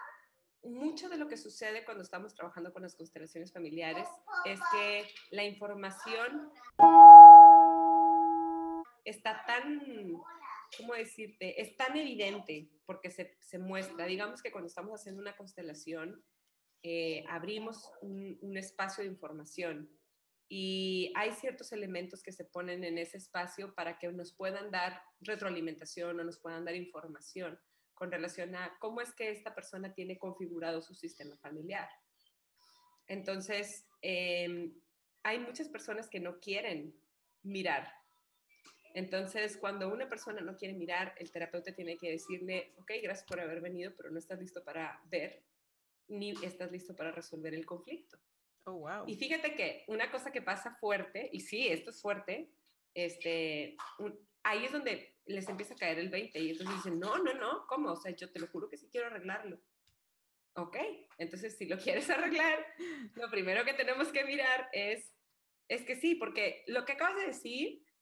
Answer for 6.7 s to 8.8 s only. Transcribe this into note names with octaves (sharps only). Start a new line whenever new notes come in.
E4 G#5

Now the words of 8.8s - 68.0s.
está tan, ¿cómo decirte? Es tan evidente porque se, se muestra. Digamos que cuando estamos haciendo una constelación, eh, abrimos un, espacio de información y hay ciertos elementos que se ponen en ese espacio para que nos puedan dar retroalimentación o nos puedan dar información con relación a cómo es que esta persona tiene configurado su sistema familiar. Entonces, em, hay muchas personas que no quieren mirar. Entonces, cuando una persona no quiere mirar, el terapeuta tiene que decirle, ok, gracias por haber venido, pero no estás listo para ver ni estás listo para resolver el conflicto. Oh, wow. Y fíjate que una cosa que pasa fuerte, y sí, esto es fuerte, este, ahí es donde les empieza a caer el 20 y entonces dicen, no, no, no, ¿cómo? O sea, yo te lo juro que sí quiero arreglarlo. Ok, entonces si lo quieres arreglar, lo primero que tenemos que mirar es, es que sí, porque lo que acabas de decir